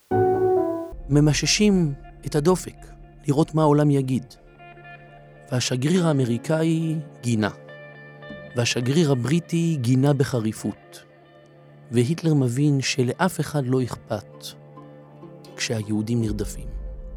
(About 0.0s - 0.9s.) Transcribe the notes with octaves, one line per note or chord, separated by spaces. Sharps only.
A1 A2 A3 F#4 F#5
F#4 F#5
E4 E5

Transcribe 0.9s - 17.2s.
ממששים את הדופק, לראות מה העולם יגיד. והשגריר האמריקאי גינה, והשגריר הבריטי גינה בחריפות. והיטלר מבין שלאף אחד לא אכפת כשהיהודים נרדפים.